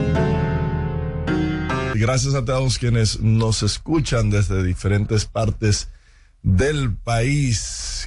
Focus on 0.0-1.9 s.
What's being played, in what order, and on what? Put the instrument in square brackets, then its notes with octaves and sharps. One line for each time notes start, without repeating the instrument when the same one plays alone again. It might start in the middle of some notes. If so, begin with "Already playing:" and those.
Already playing: [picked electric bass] E1 D#2 C#3 E3 [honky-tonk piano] G#3 C4
[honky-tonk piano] F#3 A3
D#3 F#3
C3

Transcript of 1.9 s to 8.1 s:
Gracias a todos quienes nos escuchan desde diferentes partes del país.